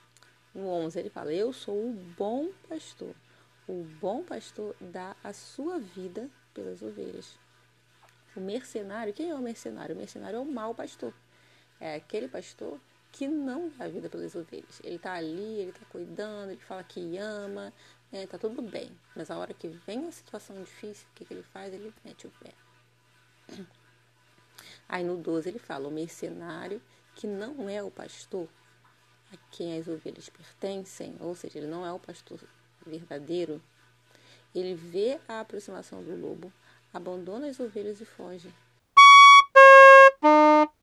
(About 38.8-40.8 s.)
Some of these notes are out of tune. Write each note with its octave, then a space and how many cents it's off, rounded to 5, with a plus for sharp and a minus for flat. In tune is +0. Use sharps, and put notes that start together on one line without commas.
C#6 +25
C#5 -40
D#4 -45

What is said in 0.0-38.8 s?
no 11 ele fala: Eu sou o bom pastor. O bom pastor dá a sua vida pelas ovelhas. O mercenário, quem é o mercenário? O mercenário é o mau pastor. É aquele pastor que não dá vida pelas ovelhas. Ele está ali, ele está cuidando, ele fala que ama, é, tá tudo bem. Mas a hora que vem a situação difícil, o que, que ele faz? Ele mete o pé. Aí no 12 ele fala: o mercenário que não é o pastor a quem as ovelhas pertencem, ou seja, ele não é o pastor verdadeiro, ele vê a aproximação do lobo, abandona as ovelhas e foge.